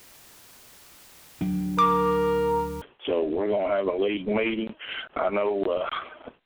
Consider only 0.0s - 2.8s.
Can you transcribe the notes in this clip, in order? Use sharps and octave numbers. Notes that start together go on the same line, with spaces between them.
D2 F#3 D4
A#4 D6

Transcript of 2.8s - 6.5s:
So we're gonna have a league meeting. I know uh,